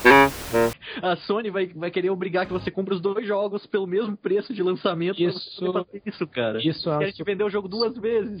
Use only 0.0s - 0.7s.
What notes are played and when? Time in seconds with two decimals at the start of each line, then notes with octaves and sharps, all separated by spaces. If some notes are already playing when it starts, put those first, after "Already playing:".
0.05 B2
0.11 C#3
0.53 A#2